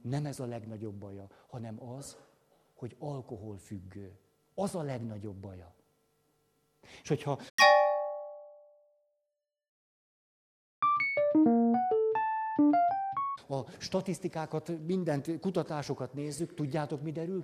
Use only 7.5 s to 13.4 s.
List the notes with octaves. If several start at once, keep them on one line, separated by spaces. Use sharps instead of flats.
D5 G5 G#5 C#6 A#6
D6
C#7
D5
D#4
A#3
F#5
A4
A5
D4
F5
G5
C#6